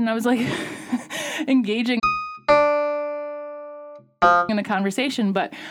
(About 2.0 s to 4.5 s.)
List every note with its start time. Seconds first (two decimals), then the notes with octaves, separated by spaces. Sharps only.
2.03 D#6
2.49 D4
4.22 F3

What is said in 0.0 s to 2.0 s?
And I was like engaging